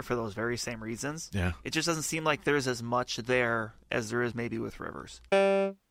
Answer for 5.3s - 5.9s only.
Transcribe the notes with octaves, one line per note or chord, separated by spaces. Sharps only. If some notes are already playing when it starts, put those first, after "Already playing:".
G3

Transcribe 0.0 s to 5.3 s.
for those very same reasons. Yeah. It just doesn't seem like there's as much there as there is maybe with Rivers.